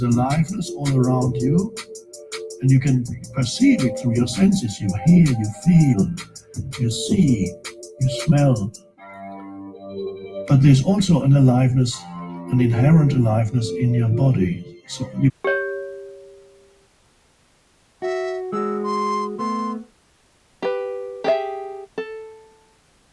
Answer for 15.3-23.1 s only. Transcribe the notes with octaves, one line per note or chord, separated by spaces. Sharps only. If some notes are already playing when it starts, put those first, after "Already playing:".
G4 C#5
F#4 E5
G#3 F#4 E6
C6
A3 B3 C6
G4 B4
G4 G#4 E5
A4